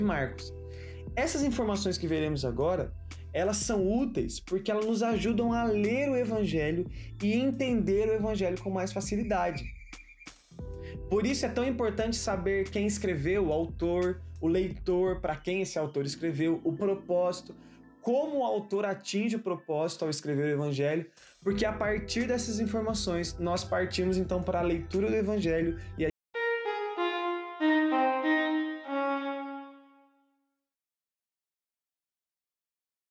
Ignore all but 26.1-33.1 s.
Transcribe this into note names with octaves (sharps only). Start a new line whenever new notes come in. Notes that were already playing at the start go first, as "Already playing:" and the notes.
A#4
G#4
F4
D#4
C4
D#4
C#4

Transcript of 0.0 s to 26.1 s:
Marcos. Essas informações que veremos agora, elas são úteis porque elas nos ajudam a ler o evangelho e entender o evangelho com mais facilidade. Por isso é tão importante saber quem escreveu, o autor, o leitor, para quem esse autor escreveu, o propósito, como o autor atinge o propósito ao escrever o evangelho, porque a partir dessas informações nós partimos então para a leitura do evangelho e a